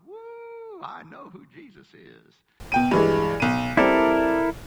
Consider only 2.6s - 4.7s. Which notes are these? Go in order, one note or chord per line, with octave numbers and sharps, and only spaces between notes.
B2 G5 D#7
G2 E3 G#3
B1 D#7
G3 C4 E4 A4 A#4 D5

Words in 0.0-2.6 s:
Woo! I know who Jesus is.